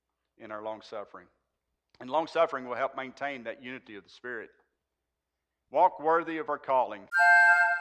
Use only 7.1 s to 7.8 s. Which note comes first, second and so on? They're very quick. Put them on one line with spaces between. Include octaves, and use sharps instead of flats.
F6 G6 A5 F5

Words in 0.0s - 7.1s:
in our long suffering. And long suffering will help maintain that unity of the Spirit. Walk worthy of our calling.